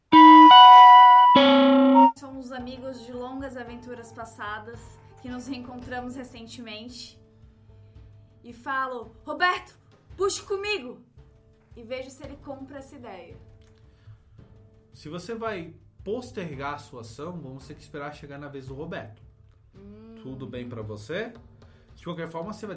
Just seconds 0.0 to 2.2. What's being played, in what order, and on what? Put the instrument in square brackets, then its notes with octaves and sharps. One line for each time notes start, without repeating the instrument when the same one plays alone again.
[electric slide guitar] D#4 [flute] B5
[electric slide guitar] F#5
C4 C#5
[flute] A#5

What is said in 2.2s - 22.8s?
somos amigos de longas aventuras passadas que nos reencontramos recentemente. E falo: Roberto, puxe comigo! E vejo se ele compra essa ideia. Se você vai postergar a sua ação, vamos ter que esperar chegar na vez do Roberto. Tudo bem pra você? De qualquer forma, você vai